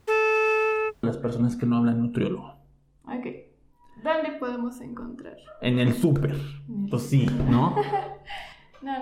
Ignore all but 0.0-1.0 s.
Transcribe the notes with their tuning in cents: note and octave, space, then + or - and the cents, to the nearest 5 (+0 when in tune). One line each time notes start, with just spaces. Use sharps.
A4 -15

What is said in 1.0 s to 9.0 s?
las personas que no hablan nutriólogo. Ok. ¿Dónde podemos encontrar? En el súper. Pues sí, ¿no? No,